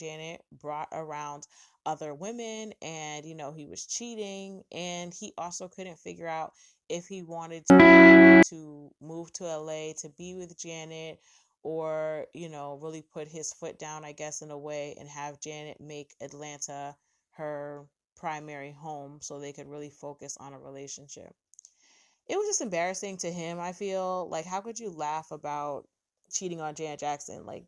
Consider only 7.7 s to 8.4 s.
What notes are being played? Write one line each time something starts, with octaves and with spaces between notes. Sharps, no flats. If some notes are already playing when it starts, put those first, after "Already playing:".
Already playing: F#3 C#4
E4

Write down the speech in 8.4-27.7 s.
to move to LA to be with Janet or, you know, really put his foot down, I guess, in a way and have Janet make Atlanta her primary home so they could really focus on a relationship. It was just embarrassing to him, I feel. Like, how could you laugh about cheating on Janet Jackson? Like,